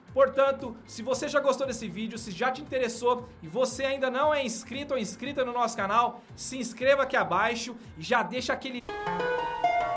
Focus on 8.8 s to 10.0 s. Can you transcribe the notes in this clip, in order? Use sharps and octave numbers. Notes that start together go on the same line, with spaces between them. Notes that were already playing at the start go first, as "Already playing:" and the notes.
G#4
F3
B4
A#5
F5
B2